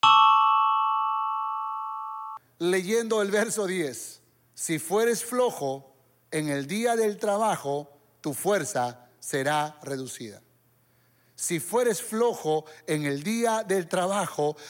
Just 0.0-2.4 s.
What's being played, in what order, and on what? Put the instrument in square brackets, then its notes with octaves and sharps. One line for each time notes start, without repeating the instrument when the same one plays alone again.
[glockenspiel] A5 C#6 D6 E6 E7 F#7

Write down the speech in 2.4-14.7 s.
leyendo el verso 10. Si fueres flojo en el día del trabajo, tu fuerza será reducida. Si fueres flojo en el día del trabajo,